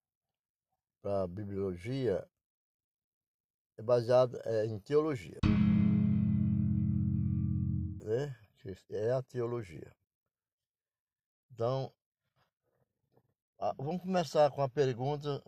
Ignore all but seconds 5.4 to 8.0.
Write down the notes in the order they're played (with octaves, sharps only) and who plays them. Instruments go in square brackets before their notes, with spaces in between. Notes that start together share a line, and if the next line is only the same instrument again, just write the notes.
[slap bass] F1 G#2 G#3